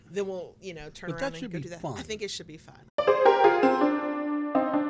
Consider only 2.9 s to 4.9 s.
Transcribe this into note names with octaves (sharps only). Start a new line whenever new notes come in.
D5
G#4 C5
G4 A#4
F4 G#4
C4
D4
C4 D#4
D4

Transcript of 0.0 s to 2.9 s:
Then we'll, you know, turn But around and go do that. fun. I think it should be fun.